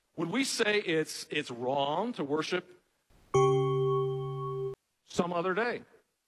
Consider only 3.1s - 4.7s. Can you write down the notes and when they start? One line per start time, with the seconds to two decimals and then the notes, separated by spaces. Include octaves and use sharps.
3.34 C#3 G4 C#6